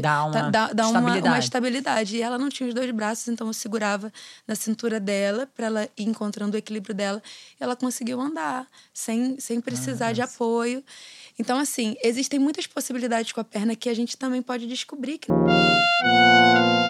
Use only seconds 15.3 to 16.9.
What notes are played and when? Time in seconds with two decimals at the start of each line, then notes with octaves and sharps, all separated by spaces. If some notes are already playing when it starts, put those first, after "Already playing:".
Already playing: D#2 C#3 F3
15.47 F5
16.01 A#2 F3 B3 F#5
16.56 F5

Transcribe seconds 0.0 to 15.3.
Uhum. Dá uma tá- dá, dá uma, uma estabilidade. estabilidade. E ela não tinha os dois braços, então eu segurava na cintura dela para ela ir encontrando o equilíbrio dela. E ela conseguiu andar sem, sem precisar de apoio. Então, assim, existem muitas possibilidades com a perna que a gente também pode descobrir, que